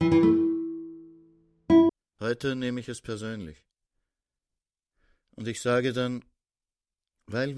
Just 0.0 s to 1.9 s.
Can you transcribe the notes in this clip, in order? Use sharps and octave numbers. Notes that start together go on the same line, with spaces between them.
E3
E3
A3
E4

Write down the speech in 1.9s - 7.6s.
Heute nehme ich es persönlich. Und ich sage dann, weil